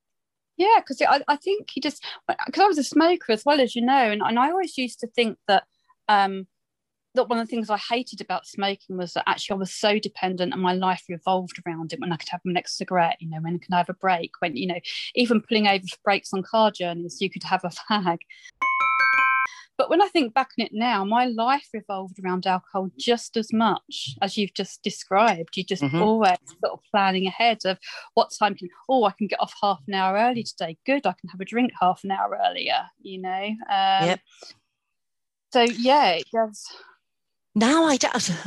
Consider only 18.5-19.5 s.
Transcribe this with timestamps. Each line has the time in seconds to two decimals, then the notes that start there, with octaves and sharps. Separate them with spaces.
18.62 C6 C#7
18.80 E6 D7
18.99 G6 C#7
19.13 D7
19.18 C6 D#7